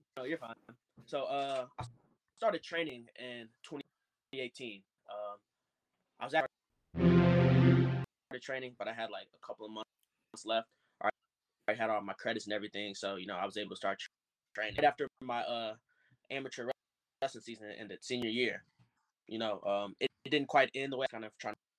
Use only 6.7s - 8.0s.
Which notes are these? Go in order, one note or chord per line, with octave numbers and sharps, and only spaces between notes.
E2 C3 F3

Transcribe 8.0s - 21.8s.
started training, but I had like a couple of months left. I I had all my credits and everything, so you know I was able to start training right after my uh amateur wrestling season ended senior year. You know, um, it, it didn't quite end the way I was kind of trying